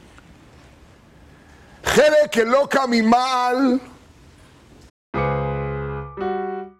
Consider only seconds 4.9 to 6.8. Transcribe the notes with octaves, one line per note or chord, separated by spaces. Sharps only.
C#2 G#4 B4 C5 D6 C#7
G3 F#4